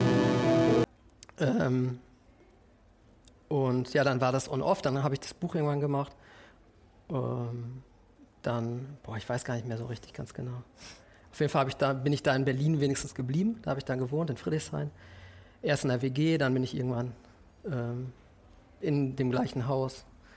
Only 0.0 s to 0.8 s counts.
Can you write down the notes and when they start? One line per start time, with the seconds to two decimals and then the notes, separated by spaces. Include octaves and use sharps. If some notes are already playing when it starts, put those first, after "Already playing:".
Already playing: B2 E3 G3
0.15 D4
0.42 E3
0.68 A#3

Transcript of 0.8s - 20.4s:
Ähm, und ja, dann war das on-off, dann habe ich das Buch irgendwann gemacht. Ähm, dann, boah, ich weiß gar nicht mehr so richtig ganz genau. Auf jeden Fall ich da, bin ich da in Berlin wenigstens geblieben. Da habe ich dann gewohnt, in Friedrichshain. Erst in der WG, dann bin ich irgendwann ähm, in dem gleichen Haus.